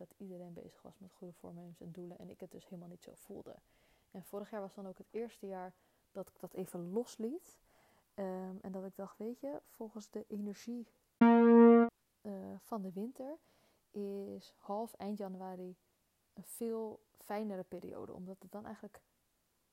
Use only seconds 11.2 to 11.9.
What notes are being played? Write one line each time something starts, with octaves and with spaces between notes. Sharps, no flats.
A#3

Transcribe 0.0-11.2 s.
Dat iedereen bezig was met goede voornemens en doelen en ik het dus helemaal niet zo voelde. En vorig jaar was dan ook het eerste jaar dat ik dat even losliet. Um, en dat ik dacht, weet je, volgens de energie